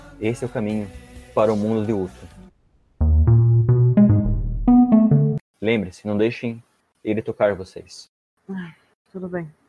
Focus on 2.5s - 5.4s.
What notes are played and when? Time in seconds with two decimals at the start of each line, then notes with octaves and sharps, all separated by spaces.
3.01 D#2
3.27 A#2
3.69 B2
3.97 G#3
4.09 G#2
4.25 D#1
4.68 B3
4.92 A3
5.11 D3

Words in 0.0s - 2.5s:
Esse é o caminho para o mundo de Ultra.